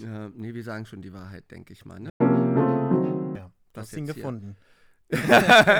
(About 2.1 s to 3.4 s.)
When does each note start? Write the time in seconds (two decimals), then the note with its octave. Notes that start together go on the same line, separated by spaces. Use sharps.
2.20 C3 F3 A#3 C#4
2.55 C#3 A3 C4 F4
2.91 D#3 F#3 C4